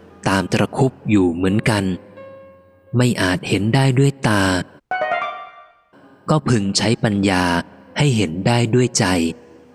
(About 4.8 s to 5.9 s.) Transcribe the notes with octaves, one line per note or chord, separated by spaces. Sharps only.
F#5
D#5
F5
D6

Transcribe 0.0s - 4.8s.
ตามตะคุบอยู่เหมือนกันไม่อาจเห็นได้ด้วยตา